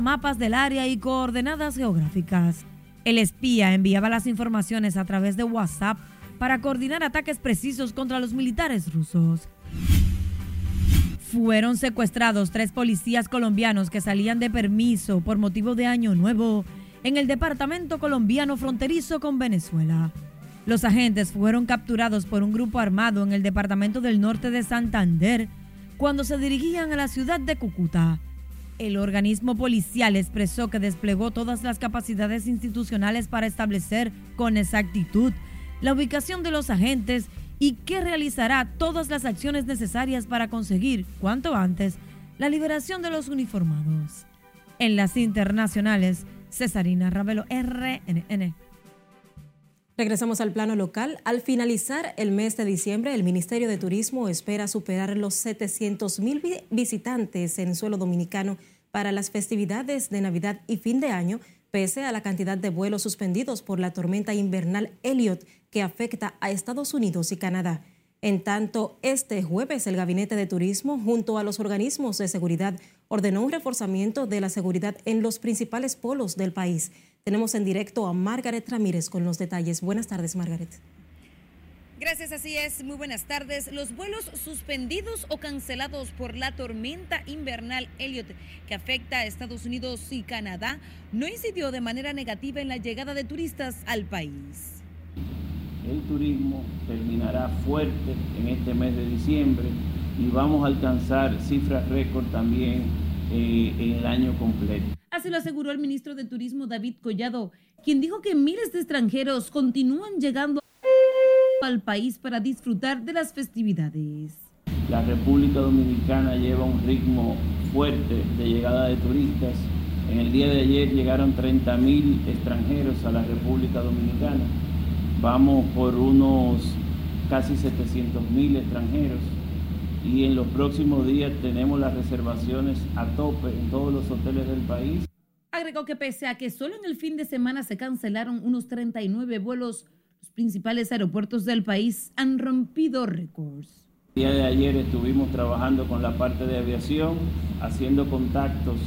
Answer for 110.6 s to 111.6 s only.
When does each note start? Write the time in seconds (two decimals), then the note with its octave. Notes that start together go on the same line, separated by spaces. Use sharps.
110.84 C5
111.13 C5